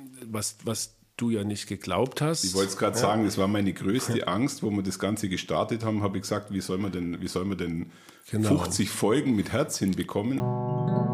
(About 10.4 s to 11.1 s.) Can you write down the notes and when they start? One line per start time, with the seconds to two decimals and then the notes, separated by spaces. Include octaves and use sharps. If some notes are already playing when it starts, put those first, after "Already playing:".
Already playing: B2 D3 G3
10.68 D3
10.78 E3
10.87 G3
10.96 A3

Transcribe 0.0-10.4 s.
was, was du ja nicht geglaubt hast. Ich wollte es gerade ja. sagen, das war meine größte Angst, wo wir das Ganze gestartet haben, habe ich gesagt, wie soll man denn, wie soll man denn genau. 50 Folgen mit Herz hinbekommen?